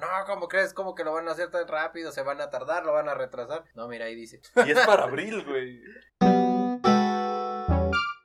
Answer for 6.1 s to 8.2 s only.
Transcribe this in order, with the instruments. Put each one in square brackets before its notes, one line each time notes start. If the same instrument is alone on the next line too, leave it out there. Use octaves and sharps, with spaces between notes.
[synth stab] F#3 G3 [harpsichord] B3
[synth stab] G#3 G5 [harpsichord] F#4 A4 B4
[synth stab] E2 G3 C#4
D6 F6 D7